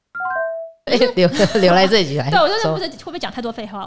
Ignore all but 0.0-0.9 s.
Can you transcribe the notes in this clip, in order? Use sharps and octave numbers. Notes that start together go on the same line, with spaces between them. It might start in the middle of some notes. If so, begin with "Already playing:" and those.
F6
F#5
C6
G6
E5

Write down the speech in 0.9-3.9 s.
留留来这一集来。对，我就是不是会不会讲太多废话？